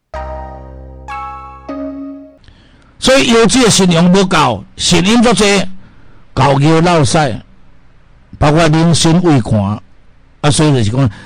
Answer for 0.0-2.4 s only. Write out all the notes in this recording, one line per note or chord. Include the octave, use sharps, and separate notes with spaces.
C2 D#5 G5 A#5
G#5 C#6 E6
C#4 D#5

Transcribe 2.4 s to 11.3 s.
所以油脂的肾阳无够，肾阴作济，高尿老屎，包括冷心胃寒啊，所以就是讲